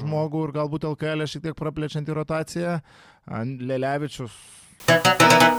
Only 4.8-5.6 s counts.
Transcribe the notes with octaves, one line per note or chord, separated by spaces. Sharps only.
E3
F#3
E3 B3 D#4 A#4
E3
E3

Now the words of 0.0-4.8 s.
žmogų ir galbūt LKL šiek tiek praplečiant į rotaciją. Lelevičius